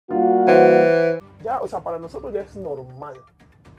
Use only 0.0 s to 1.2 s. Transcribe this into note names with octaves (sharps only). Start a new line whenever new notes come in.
G3 A#3 F4 F#4
E3 C5 F#5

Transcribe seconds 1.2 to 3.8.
Ya, o sea, para nosotros ya es normal.